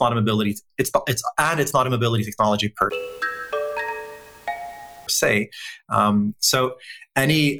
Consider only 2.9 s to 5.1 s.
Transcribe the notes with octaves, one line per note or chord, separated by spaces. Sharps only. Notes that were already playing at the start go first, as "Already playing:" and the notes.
G#4 B4 E7 F#7
E6 G6 G#6 A#6
A4 D5 D6
A#5 G#6 A#6
A#5
F5 G#5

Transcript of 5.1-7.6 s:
se um, so any